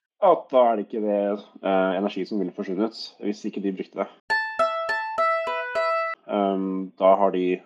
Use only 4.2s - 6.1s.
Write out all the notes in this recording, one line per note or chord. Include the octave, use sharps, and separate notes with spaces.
A5
E5
A5
E5
B4
E5